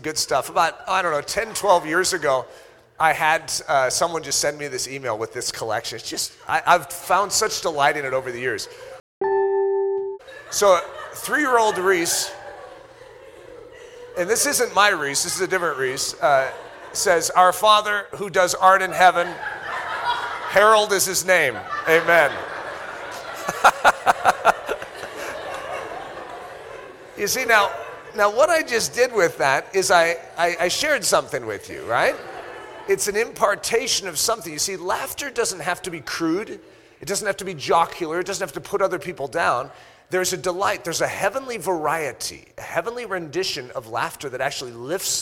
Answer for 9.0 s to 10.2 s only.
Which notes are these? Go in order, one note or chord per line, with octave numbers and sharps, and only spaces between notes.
G4 A5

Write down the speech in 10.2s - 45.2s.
So, three year old Reese, and this isn't my Reese, this is a different Reese, uh, says, Our Father who does art in heaven Harold is his name. Amen. you see, now, now what I just did with that is I, I, I shared something with you, right? It's an impartation of something. You see, laughter doesn't have to be crude, it doesn't have to be jocular, it doesn't have to put other people down. There's a delight, there's a heavenly variety, a heavenly rendition of laughter that actually lifts